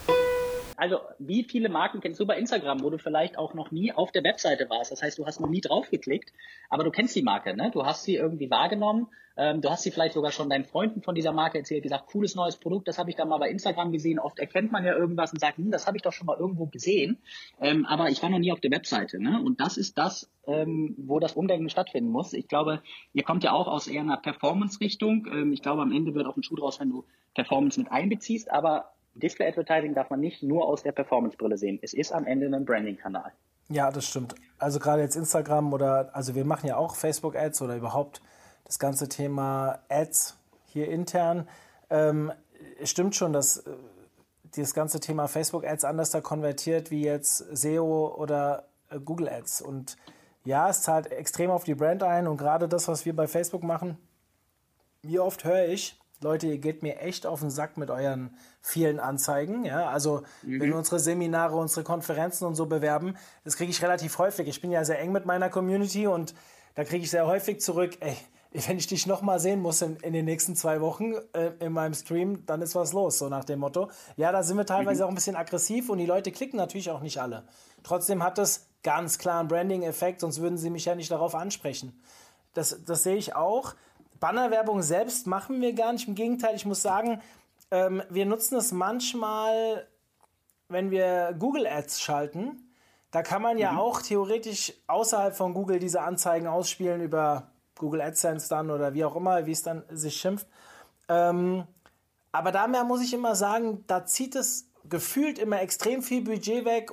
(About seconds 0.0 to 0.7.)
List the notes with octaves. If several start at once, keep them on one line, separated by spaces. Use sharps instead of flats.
B4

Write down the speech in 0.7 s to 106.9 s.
also wie viele Marken kennst du bei Instagram, wo du vielleicht auch noch nie auf der Webseite warst? Das heißt, du hast noch nie draufgeklickt, aber du kennst die Marke, ne? Du hast sie irgendwie wahrgenommen, ähm, du hast sie vielleicht sogar schon deinen Freunden von dieser Marke erzählt, gesagt, cooles neues Produkt, das habe ich da mal bei Instagram gesehen. Oft erkennt man ja irgendwas und sagt, hm, das habe ich doch schon mal irgendwo gesehen, ähm, aber ich war noch nie auf der Webseite, ne? Und das ist das, ähm, wo das Umdenken stattfinden muss. Ich glaube, ihr kommt ja auch aus eher einer Performance-Richtung. Ähm, ich glaube, am Ende wird auch ein Schuh draus, wenn du Performance mit einbeziehst, aber Display Advertising darf man nicht nur aus der Performance-Brille sehen. Es ist am Ende ein Branding-Kanal. Ja, das stimmt. Also gerade jetzt Instagram oder, also wir machen ja auch Facebook-Ads oder überhaupt das ganze Thema Ads hier intern. Ähm, stimmt schon, dass äh, das ganze Thema Facebook-Ads anders da konvertiert wie jetzt SEO oder äh, Google Ads. Und ja, es zahlt extrem auf die Brand ein und gerade das, was wir bei Facebook machen, wie oft höre ich, Leute, ihr geht mir echt auf den Sack mit euren vielen Anzeigen. Ja, also mhm. wenn wir unsere Seminare, unsere Konferenzen und so bewerben, das kriege ich relativ häufig. Ich bin ja sehr eng mit meiner Community und da kriege ich sehr häufig zurück, ey, wenn ich dich nochmal sehen muss in, in, den nächsten zwei Wochen äh, in meinem Stream, dann ist was los, so nach dem Motto. Ja, da sind wir teilweise mhm. auch ein bisschen aggressiv und die Leute klicken natürlich auch nicht alle. Trotzdem hat das ganz klar einen Branding-Effekt, sonst würden sie mich ja nicht darauf ansprechen. Das, das sehe ich auch. Bannerwerbung selbst machen wir gar nicht. Im Gegenteil, ich muss sagen, ähm, wir nutzen es manchmal, wenn wir Google Ads schalten. Da kann man ja mhm. auch theoretisch außerhalb von Google diese Anzeigen ausspielen über Google AdSense dann oder wie auch immer, wie es dann sich schimpft. Ähm, aber da muss ich immer sagen, da zieht es gefühlt immer extrem viel Budget weg